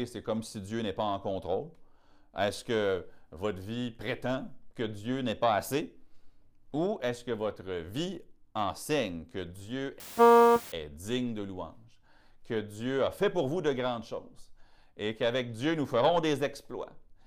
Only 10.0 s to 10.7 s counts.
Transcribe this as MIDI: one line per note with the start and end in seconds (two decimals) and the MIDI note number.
10.18 10.55 58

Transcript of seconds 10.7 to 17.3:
est digne de louange, que Dieu a fait pour vous de grandes choses et qu'avec Dieu nous ferons des exploits